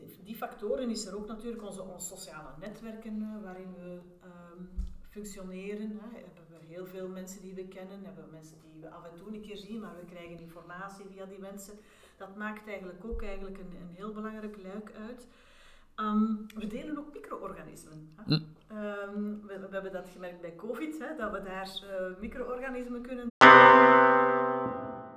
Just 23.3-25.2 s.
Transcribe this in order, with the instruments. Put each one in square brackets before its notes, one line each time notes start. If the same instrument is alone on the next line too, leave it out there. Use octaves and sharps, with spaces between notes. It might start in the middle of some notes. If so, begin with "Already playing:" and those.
[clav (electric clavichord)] C3 B3 C4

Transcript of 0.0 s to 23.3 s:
die factoren, is er ook natuurlijk onze, onze sociale netwerken uh, waarin we functioneren. Hè. Hebben we heel veel mensen die we kennen, hebben we mensen die we af en toe een keer zien, maar we krijgen informatie via die mensen. Dat maakt eigenlijk ook eigenlijk een, een heel belangrijk luik uit. Ehm, we delen ook micro-organismen. Hm. Ehm, we, we, hebben dat gemerkt bij COVID, hè, dat we daar uh, micro-organismen kunnen